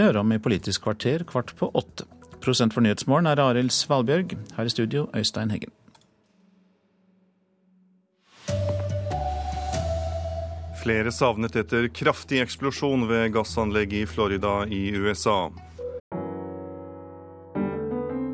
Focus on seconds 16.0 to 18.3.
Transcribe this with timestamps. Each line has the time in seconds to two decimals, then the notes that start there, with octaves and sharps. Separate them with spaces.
16.12 F#2 E3 F#3
17.55 E2 D3 G3
17.73 A3
17.91 B3
18.09 C4